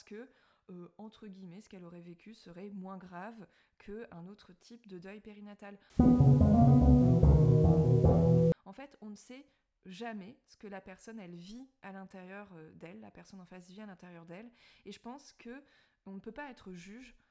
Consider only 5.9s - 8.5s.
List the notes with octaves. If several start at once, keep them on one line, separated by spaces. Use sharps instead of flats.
E2 B3
C#3
B3
E2 G#3
A#3
C#3
B3
C#2 B3
B2 E3
C#2 D#3
B2
E2
B2
E2 E3
B2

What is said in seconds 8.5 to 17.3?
En fait, on ne sait jamais ce que la personne, elle vit à l'intérieur euh, d'elle, la personne en face vit à l'intérieur d'elle. Et je pense que on ne peut pas être juge